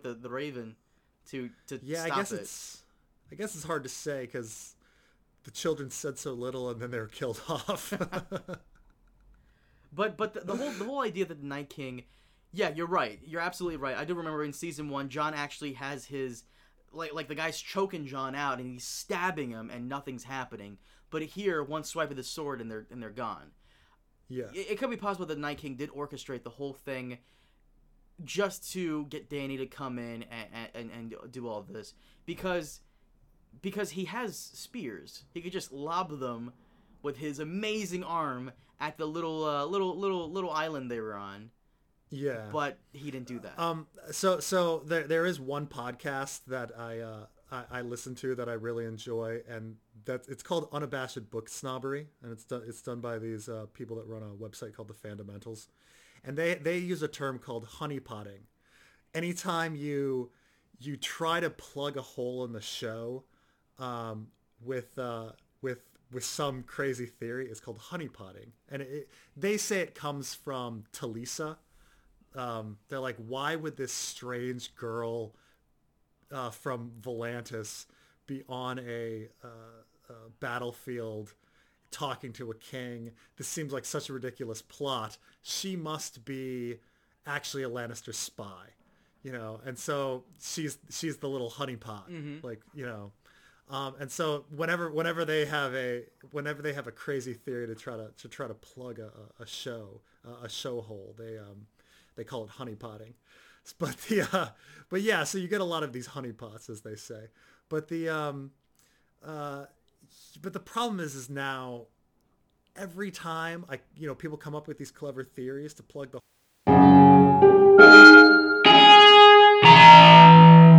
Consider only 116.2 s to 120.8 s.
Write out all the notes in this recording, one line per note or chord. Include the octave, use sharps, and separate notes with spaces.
F#2 C#3
G4
D#4 G#4 F5 F6
G#4
E3 A#5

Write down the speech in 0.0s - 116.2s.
the, the raven to to yeah I guess it. it's I guess it's hard to say because the children said so little and then they were killed off. but but the, the, whole the whole idea that the Night King, yeah, you're right. You're absolutely right. I do remember in season one, Jon actually has his like like the guy's choking Jon out and he's stabbing him and nothing's happening. But here, one swipe of the sword and they're and they're gone. Yeah. it, it could be possible that Night King did orchestrate the whole thing just to get Dany to come in and, and, and do all this because because he has spears. He could just lob them with his amazing arm at the little uh, little little little island they were on. Yeah. But he didn't do that. Um, so so there there is one podcast that I uh I, I listen to that I really enjoy, and that it's called Unabashed Book Snobbery, and it's done it's done by these uh, people that run a website called the Fandomentals, and they they use a term called honeypotting. Anytime you you try to plug a hole in the show um, with uh, with with some crazy theory, it's called honeypotting, and it, it, they say it comes from Talisa um, they're like, why would this strange girl uh, from Volantis be on a, uh, a battlefield talking to a king? This seems like such a ridiculous plot. She must be actually a Lannister spy, you know. And so she's she's the little honeypot, like you know. Um, and so whenever whenever they have a whenever they have a crazy theory to try to to try to plug a, a show uh, a show hole, they um, they call it honeypotting. But the uh, but yeah, so you get a lot of these honeypots, as they say. But the um, uh, but the problem is, is now every time I you know people come up with these clever theories to plug the